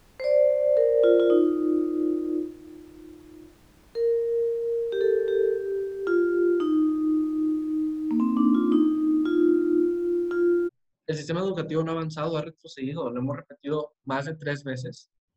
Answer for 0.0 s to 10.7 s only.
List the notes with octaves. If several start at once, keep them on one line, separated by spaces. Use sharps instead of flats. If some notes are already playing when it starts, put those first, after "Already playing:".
C5
D5
A#4
F4
F4
D#4
A#4
G4
A4
G4
F4
D#4
A#3
C4
D4
F4
D#4
F4
F4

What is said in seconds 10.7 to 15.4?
el sistema educativo no ha avanzado, ha retrocedido, lo hemos repetido más de tres veces,